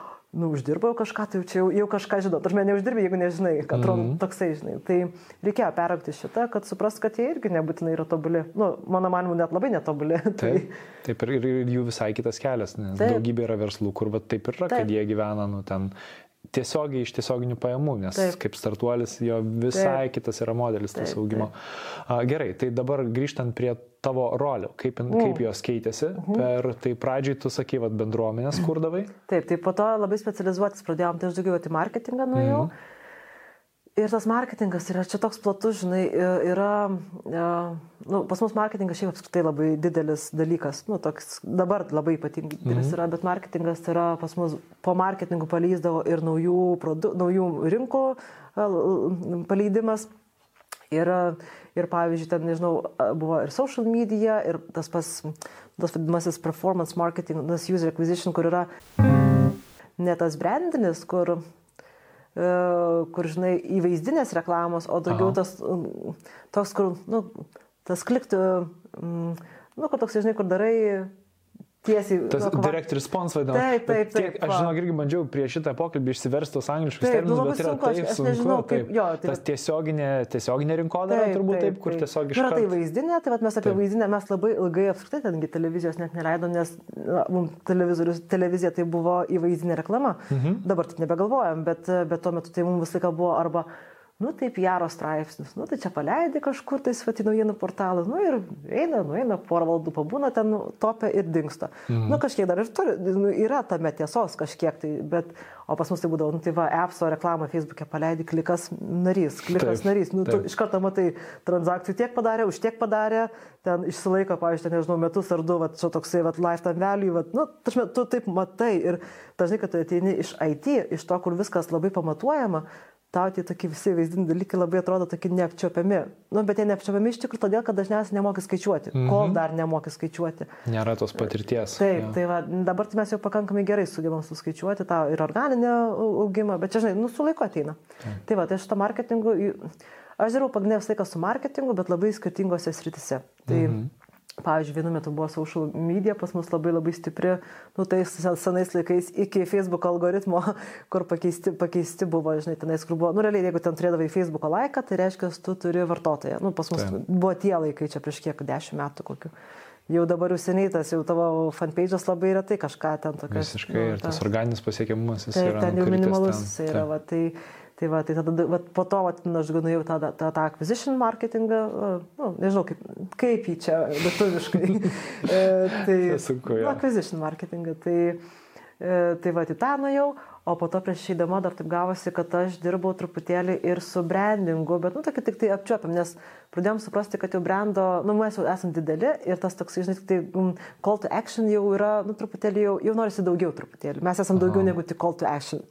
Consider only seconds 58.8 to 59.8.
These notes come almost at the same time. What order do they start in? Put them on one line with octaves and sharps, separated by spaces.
G#2 C4 C#3 G3